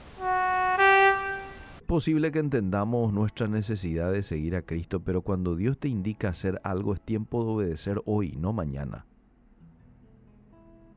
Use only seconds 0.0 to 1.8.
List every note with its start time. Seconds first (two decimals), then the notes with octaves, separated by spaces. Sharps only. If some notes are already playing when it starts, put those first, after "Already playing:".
0.20 F#4
0.78 G4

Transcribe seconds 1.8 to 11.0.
posible que entendamos nuestra necesidad de seguir a Cristo, pero cuando Dios te indica hacer algo es tiempo de obedecer hoy, no mañana.